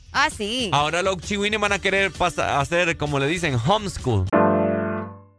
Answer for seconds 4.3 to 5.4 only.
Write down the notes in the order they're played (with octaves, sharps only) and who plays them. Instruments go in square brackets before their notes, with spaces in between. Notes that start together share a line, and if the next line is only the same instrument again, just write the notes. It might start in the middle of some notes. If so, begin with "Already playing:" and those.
[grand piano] G2 F3 A3 D4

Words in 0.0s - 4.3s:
Ah, sí. Ahora los chihuines van a querer pasar, hacer, como le dicen, homeschool.